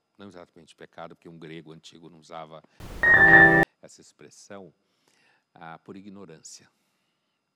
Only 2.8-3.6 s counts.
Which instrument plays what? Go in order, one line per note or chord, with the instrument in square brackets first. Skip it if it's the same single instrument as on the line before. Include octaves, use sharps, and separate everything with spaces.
[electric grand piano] A#6
[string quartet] C#3 E3 G3 [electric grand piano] A6
[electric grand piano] A#6
A6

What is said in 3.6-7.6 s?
essa expressão, ah, por ignorância.